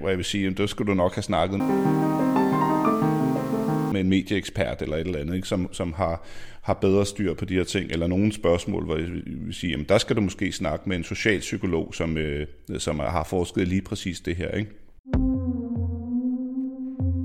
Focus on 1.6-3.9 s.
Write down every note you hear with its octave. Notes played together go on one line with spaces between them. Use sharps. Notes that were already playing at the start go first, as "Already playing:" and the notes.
Already playing: D#3 C4 D#4 G5
G3
D#3
D#4
C4
G3 A5
D#3 C6
A#5
D#4
A3 D6
D#3
C3
C4
A3
D#3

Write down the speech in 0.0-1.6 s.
hvor jeg vil sige, at der skulle du nok have snakket